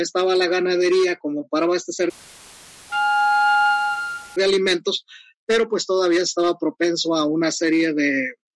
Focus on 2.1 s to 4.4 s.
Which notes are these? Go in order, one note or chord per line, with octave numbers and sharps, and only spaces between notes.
G#5 F6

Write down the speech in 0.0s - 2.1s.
estaba la ganadería como para abastecer